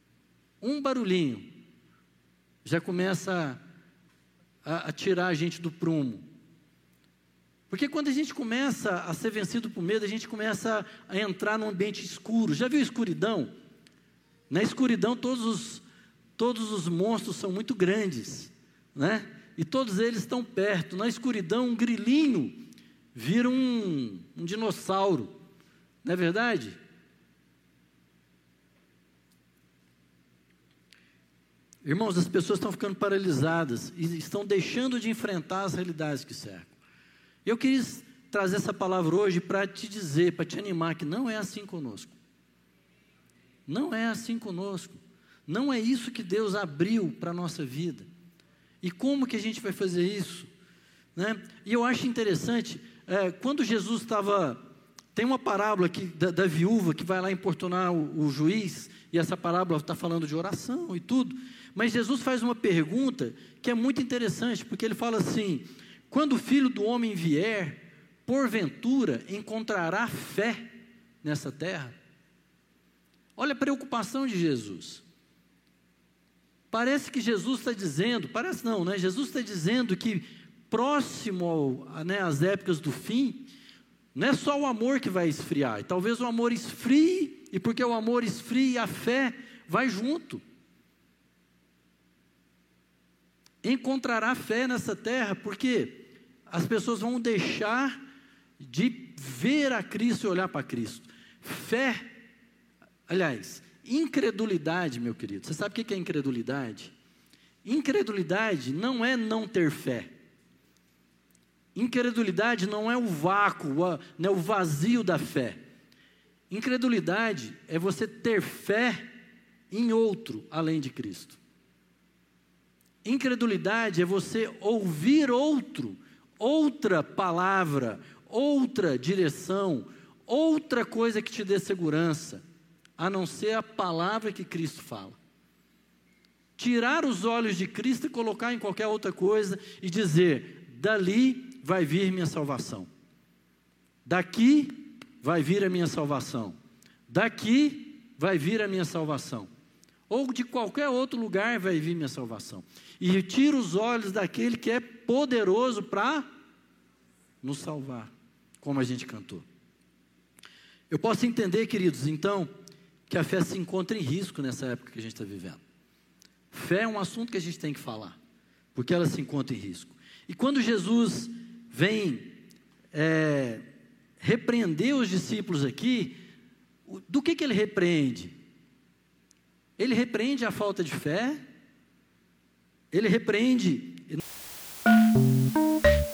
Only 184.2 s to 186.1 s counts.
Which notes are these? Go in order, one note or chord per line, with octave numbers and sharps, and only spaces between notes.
A3
C3
D#4
D2 D5